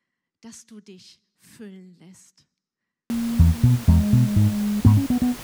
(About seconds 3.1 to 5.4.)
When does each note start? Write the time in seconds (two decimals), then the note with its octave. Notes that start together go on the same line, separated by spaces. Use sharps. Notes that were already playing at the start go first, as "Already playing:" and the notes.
Already playing: A#3
3.39 E2
3.63 B2
3.88 E2 G#3
4.13 B2
4.36 G#2
4.85 G#2 B3
4.97 C#4
5.10 B3
5.22 B3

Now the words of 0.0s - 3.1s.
dass du dich füllen lässt